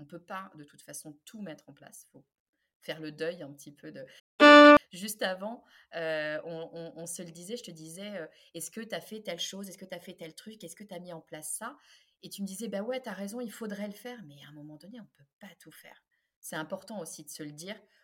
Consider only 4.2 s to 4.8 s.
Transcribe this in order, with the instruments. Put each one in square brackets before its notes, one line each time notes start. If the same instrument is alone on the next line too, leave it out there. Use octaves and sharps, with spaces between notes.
[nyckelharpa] D4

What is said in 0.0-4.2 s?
On ne peut pas, de toute façon, tout mettre en place. Il faut faire le deuil un petit peu de...